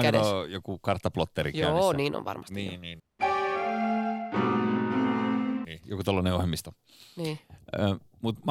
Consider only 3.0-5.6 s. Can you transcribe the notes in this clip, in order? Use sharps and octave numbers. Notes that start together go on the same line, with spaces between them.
G4 C#5 D5 G5 G#5 D7
A3 F5
G#2 B2 G3 A3 C4
A3 B3 C4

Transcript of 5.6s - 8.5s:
niin. Joku tällainen ohjelmisto. niin. Mutta mä